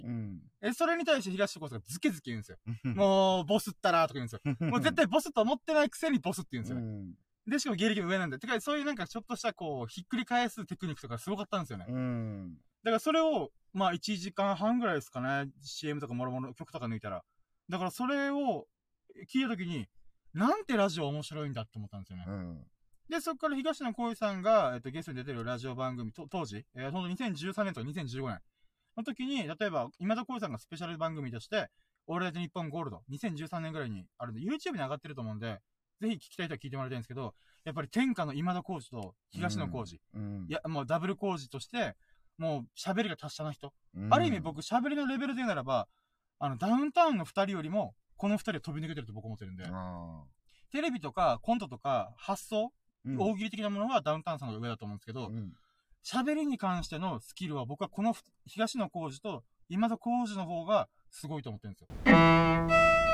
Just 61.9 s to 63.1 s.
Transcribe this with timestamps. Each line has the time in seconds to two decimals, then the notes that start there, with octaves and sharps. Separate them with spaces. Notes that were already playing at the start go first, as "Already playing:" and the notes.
62.06 E3
62.70 E5